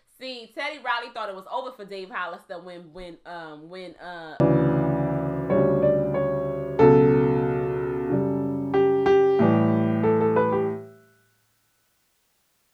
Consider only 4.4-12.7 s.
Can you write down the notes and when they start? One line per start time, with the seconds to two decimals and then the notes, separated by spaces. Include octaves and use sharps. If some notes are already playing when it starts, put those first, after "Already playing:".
Already playing: D2 C#3 E3 D5
5.50 D2 C#3 G3 C#5
5.82 D5
6.14 C#5
6.79 C#2 B2 F#3 A4
8.09 F#2 C#3 G3
8.74 G4
9.06 G4
9.39 A2 E3 G3
10.03 A4
10.21 A4
10.36 B4
10.52 G4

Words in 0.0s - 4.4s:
See, Teddy Riley thought it was over for Dave Hollister when when um when uh